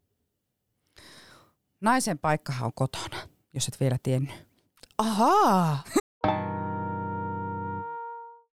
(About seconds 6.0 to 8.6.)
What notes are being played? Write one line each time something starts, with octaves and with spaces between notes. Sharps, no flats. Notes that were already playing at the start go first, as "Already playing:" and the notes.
G2 B2 D#3 E3 A#4 A5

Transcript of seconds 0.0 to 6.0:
Naisen paikkahan on kotona, jos et vielä tiennyt. Ahaa,